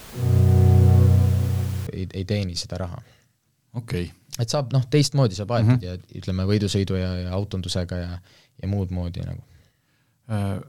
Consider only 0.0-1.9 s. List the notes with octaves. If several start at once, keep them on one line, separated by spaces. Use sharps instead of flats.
F#2 B2